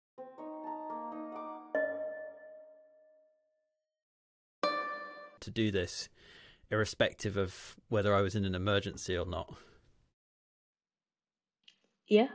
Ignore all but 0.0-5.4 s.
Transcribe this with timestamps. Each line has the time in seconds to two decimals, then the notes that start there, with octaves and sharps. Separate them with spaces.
0.18 C4
0.38 D#4 C#5
0.64 A5 A#5
0.90 A#3
1.12 D#4
1.32 F#5 D6
1.75 D#5
4.63 D5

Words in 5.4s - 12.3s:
to do this, irrespective of whether I was in an emergency or not? Yeah,